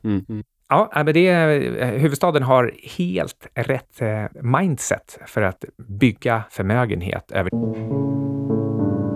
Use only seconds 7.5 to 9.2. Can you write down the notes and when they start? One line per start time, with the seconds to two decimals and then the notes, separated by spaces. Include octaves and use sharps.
7.52 A#2
7.62 A2
7.90 C#3
8.50 A2
8.79 G2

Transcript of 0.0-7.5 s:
Mm. mm. Ja, men det, eh, huvudstaden har helt rätt eh, mindset för att bygga förmögenhet över